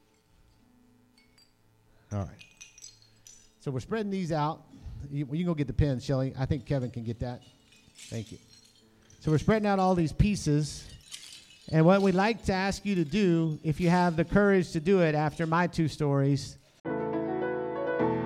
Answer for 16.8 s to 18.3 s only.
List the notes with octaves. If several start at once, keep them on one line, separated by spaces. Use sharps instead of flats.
E2 C#3 A3 B4
A4
E4
F#4
B4
C#5
B4
E2 B2 A3 A4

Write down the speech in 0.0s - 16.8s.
All right. So we're spreading these out. You, you can go get the pen, Shelly. I think Kevin can get that. Thank you. So we're spreading out all these pieces. And what we'd like to ask you to do, if you have the courage to do it after my two stories,